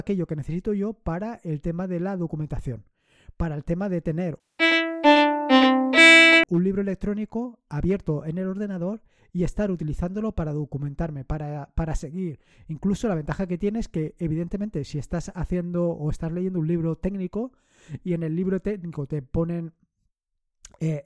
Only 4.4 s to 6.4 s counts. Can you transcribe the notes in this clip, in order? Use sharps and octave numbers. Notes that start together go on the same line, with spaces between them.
E4
D4
C4
E4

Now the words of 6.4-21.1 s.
un libro electrónico abierto en el ordenador y estar utilizándolo para documentarme, para, para seguir. Incluso la ventaja que tiene es que, evidentemente, si estás haciendo o estás leyendo un libro técnico y en el libro técnico te ponen eh,